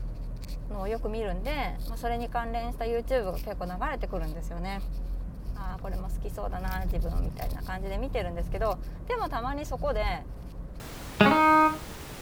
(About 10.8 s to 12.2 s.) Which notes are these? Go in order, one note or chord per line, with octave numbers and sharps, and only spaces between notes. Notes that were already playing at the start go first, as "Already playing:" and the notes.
G#3
C#4
D#4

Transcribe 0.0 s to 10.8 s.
のをよく見るんで、まあ、それに関連した YouTube が結構流れてくるんですよね。ああこれも好きそうだな自分みたいな感じで見てるんですけどでもたまにそこで